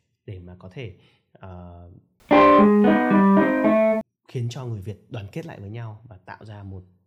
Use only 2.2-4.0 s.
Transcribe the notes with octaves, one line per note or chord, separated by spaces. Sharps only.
D4 G4 C5
G#3
B3 D#4
G3
C4 D#4
A3